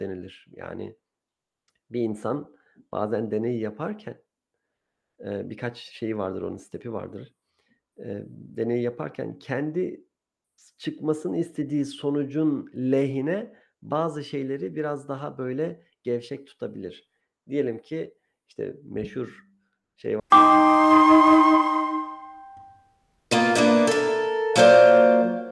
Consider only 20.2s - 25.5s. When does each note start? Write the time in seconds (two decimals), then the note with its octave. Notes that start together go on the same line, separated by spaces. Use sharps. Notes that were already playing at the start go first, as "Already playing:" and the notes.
20.32 D#4 G5 C6 D6
23.31 B2 A#3 F4
23.55 A#3 B3 D4 E4
23.87 A4 A#4
24.56 F#3 A#3 F4 C5 D5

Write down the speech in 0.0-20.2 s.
denilir. Yani bir insan bazen deneyi yaparken e, birkaç şeyi vardır onun stepi vardır. E, deneyi yaparken kendi çıkmasını istediği sonucun lehine bazı şeyleri biraz daha böyle gevşek tutabilir. Diyelim ki işte meşhur şey